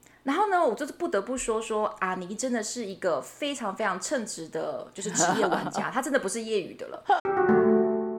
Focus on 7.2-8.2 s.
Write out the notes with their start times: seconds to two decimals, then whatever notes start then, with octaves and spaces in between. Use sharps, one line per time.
7.25 G4
7.37 F#4
7.49 A3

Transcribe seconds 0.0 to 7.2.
然后呢，我就是不得不说说阿尼真的是一个非常非常称职的，就是职业玩家，他真的不是业余的了。